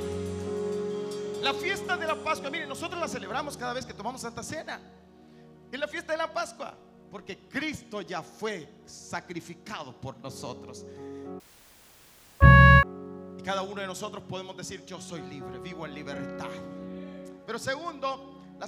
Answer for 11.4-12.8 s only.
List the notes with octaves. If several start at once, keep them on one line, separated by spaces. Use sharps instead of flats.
C#2 C3 F3 C#5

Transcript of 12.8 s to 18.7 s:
Y cada uno de nosotros podemos decir, yo soy libre, vivo en libertad. Pero segundo, la